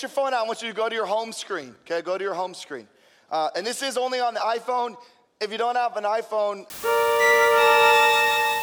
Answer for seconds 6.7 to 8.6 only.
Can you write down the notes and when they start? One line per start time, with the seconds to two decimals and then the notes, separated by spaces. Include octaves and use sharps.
6.84 A#4 D5
7.20 B6
7.57 A5 A#6